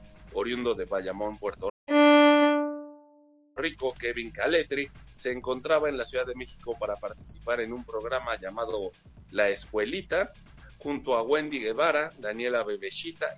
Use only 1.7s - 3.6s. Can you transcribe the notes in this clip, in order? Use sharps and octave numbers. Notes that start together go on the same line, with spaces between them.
D4